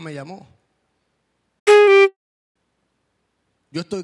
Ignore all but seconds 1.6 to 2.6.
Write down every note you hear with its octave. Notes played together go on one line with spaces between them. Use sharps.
G#4
G4